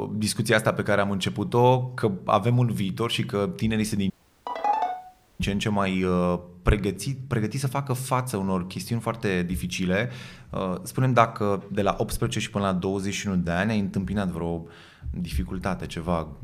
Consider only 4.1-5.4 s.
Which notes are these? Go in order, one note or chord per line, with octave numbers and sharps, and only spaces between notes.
B5
E5
G#5
A5
F#5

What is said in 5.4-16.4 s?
ce în ce mai uh, pregătiți, pregătiți să facă față unor chestiuni foarte dificile. Uh, spunem dacă de la 18 și până la 21 de ani ai întâmpinat vreo dificultate, ceva